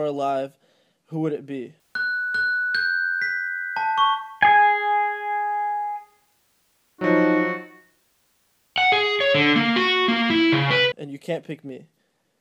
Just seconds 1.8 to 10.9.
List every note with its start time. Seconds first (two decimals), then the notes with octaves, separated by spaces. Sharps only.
1.95 F#6
2.34 F#6
2.75 G6
3.22 B6
3.77 A5
3.98 C#6
4.42 G#4 G#5
7.01 F3 F#3 D#4 F#4
8.78 F#5
8.92 G#4
9.20 C#5
9.35 D3
9.56 A#3
9.76 F#4
10.08 A#3
10.30 E4
10.52 C#3
10.70 B4